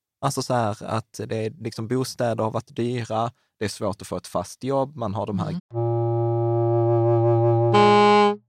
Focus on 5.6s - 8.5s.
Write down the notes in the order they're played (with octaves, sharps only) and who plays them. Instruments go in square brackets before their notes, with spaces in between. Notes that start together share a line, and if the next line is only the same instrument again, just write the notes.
[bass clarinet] A#2
[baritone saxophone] G#3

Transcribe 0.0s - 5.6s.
Alltså så här att det är liksom bostäder har varit dyra, det är svårt att få ett fast jobb, man har de här mm.